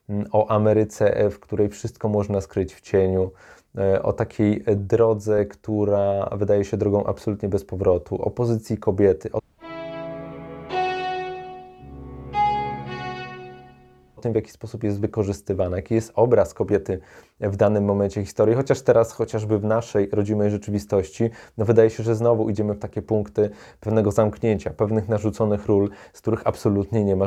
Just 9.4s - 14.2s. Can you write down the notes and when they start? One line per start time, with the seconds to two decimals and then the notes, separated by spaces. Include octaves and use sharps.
9.62 D#2 C#3 E3 E4
10.70 F#4
11.79 C#2
11.84 B2
12.33 G#4
12.88 F#4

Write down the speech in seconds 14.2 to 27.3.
tym, w jaki sposób jest wykorzystywana, jaki jest obraz kobiety w danym momencie historii, chociaż teraz, chociażby w naszej rodzimej rzeczywistości, no wydaje się, że znowu idziemy w takie punkty pewnego zamknięcia, pewnych narzuconych ról, z których absolutnie nie ma